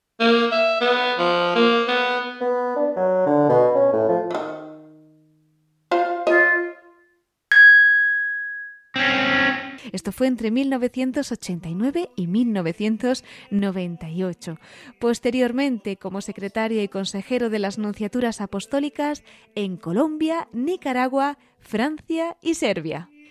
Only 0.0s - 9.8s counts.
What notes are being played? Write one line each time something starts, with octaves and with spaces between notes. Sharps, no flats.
A#3
E5
B3
F3
A#3
B3
B3
D4
F#3
D3
B2
C#4
A2
F3
D#3 E3
F4 C5 F5
F4 C#5 D#5
G#6
C4 C#4